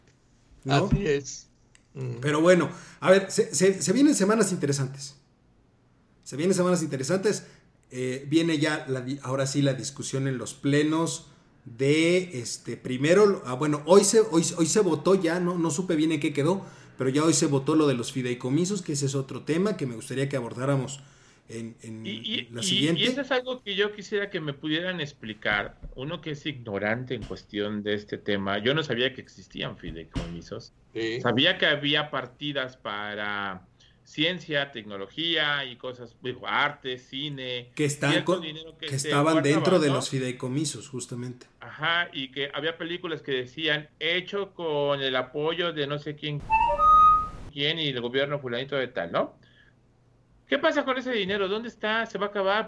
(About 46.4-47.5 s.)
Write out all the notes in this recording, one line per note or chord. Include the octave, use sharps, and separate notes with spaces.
A5
A#5
D5
D#6